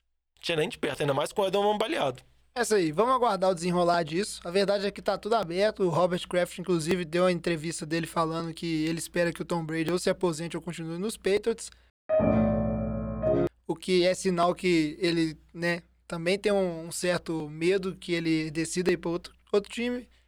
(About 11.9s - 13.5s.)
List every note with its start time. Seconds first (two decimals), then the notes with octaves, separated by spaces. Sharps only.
12.09 D#5
12.19 B1 A2 E3 A3 D5
13.22 C#3 F3 D#5